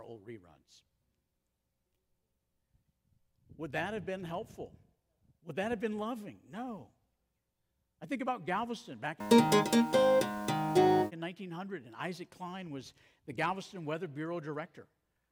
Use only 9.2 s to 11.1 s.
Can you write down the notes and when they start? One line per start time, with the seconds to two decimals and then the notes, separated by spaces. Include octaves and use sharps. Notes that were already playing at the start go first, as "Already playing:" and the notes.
Already playing: G#2
9.31 A#3 A#4
9.38 D#3
9.52 G#3 G#4
9.66 D#3
9.72 A#3 A#4
9.93 G#2 C4 C5
10.21 G#2
10.48 D#3
10.75 G#2 F#3 F#4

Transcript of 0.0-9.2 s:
old reruns. Would that have been helpful? Would that have been loving? No. I think about Galveston back